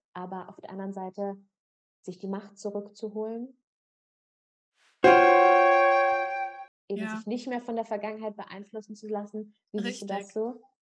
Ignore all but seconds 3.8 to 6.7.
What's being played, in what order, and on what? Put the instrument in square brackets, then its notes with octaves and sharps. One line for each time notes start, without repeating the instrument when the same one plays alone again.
[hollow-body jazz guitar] F4 F#4 [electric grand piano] C5 [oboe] C#5 [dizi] G5